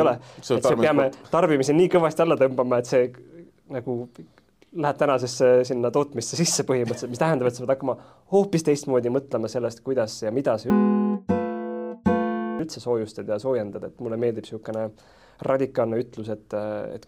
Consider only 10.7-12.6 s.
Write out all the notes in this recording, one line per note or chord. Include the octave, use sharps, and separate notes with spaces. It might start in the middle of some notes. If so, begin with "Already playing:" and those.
Already playing: G#3 B3 F#4 B4
A3 F4 B4
A3 F4 B4